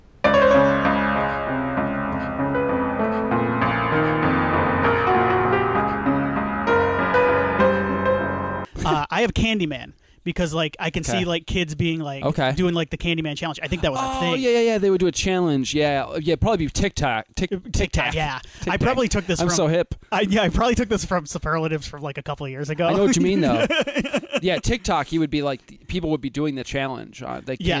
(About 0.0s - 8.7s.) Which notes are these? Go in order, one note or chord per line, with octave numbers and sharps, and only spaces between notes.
C#2 D5
C#5
C5
C#3 C#5
C#2
G#3
C3
C#2
F2
C#3
B4
F2
A3
A#2
A#1
D#3
F2
F#1
A#1 A#4
F#4
A#2
F#4
A#1
G4
C#2 G#4
C#3
C#2
F#1 A#4
F#2
B4
F#1
G3 C5
F#2
C5
F#1